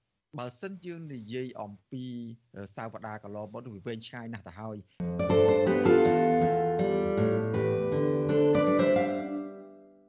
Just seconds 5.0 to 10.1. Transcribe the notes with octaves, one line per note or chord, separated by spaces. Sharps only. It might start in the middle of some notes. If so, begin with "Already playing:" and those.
Already playing: F2
D5
G2 A4 C5
A4 C5
B3 G4 B4
F4 A4
E2
E2
G3
A2
E2 G4 B4
D3
D4 A4 C5
B4 D5
G3
C5 E5
F5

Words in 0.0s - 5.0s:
បើសិនយើងនិយាយអំពីសាវតាកន្លងមកវាវែងឆ្ងាយណាស់ទៅហើយ